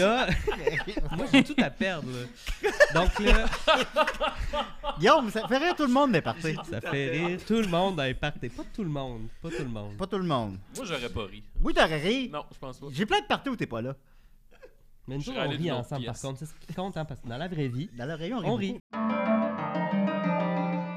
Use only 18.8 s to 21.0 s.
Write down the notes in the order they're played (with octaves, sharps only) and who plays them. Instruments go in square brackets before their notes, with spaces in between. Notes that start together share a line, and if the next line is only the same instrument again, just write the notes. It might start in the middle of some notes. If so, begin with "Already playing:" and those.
[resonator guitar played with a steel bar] G2 [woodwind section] A3
[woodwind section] G3 [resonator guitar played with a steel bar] C4
[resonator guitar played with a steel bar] G2 [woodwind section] A3
[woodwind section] A3
[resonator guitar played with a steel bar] G2
[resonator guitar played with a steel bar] D#3 [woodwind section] F3
[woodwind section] F3 [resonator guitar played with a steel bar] D#4
[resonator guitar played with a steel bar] D#3 [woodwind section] G3
[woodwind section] G3 [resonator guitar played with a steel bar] D#4
[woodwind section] F3 [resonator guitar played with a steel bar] D4
[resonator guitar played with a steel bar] G3
D4
D4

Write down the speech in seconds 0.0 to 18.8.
Là, moi, j'ai tout à perdre. là. Donc là, Guillaume, ça fait rire tout le monde des parties. Ça fait rire tout le monde dans les parties. Pas tout le monde. Pas tout le monde. Pas tout le monde. Moi, j'aurais pas ri. Oui, t'aurais ri. Non, je pense pas. J'ai plein de parties où t'es pas là. Mais nous, on rit ensemble, par contre. C'est ce qui compte, hein, parce que dans la vraie vie, Dans la vraie vie, on rit On beaucoup. rit.